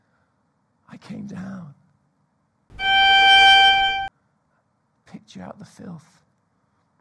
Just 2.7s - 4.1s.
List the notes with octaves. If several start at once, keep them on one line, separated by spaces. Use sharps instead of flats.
G5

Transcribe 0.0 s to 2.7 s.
I came down,